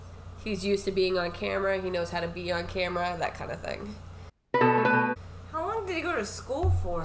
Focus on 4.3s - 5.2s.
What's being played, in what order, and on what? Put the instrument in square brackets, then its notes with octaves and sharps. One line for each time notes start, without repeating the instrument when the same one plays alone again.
[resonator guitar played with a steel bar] B4
B2 A4
A3
B4
B2